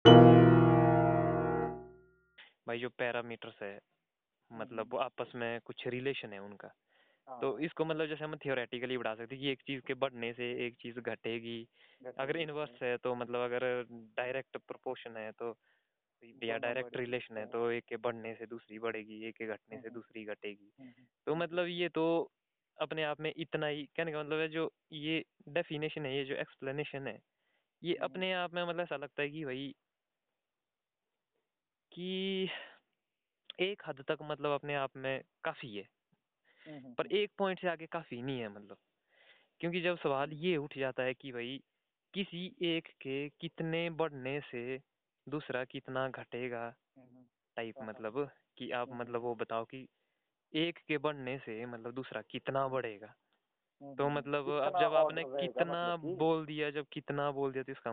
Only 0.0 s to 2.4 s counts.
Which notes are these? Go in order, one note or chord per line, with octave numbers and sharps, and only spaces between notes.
B1 E3 F4 A#4 F#7